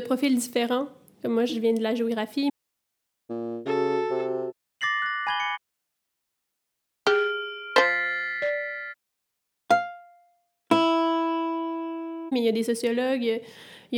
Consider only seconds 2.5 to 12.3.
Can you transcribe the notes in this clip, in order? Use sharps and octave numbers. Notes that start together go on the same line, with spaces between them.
A#2
C#3 F#4 A4
C3
D6 A6 A#6 C7 F#7
F#6 A6
G#5 B5 G#6 F#7 G7
C#7
G4 G#4 F6 D7
F3 C5 A6 B6 C7
D5
F5
E4